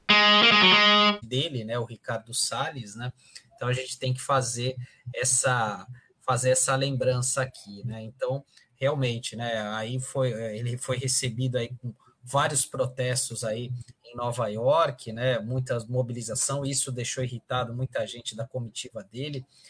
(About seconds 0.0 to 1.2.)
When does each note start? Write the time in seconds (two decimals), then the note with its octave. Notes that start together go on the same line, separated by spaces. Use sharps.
0.10 G#3
0.43 A#3
0.52 G#3
0.62 F#3
0.72 G#3